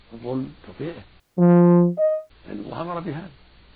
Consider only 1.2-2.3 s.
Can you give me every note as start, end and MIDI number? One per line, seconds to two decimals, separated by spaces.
1.38 1.87 53
1.97 2.18 75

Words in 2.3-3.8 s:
لأن الله أمر بهذا.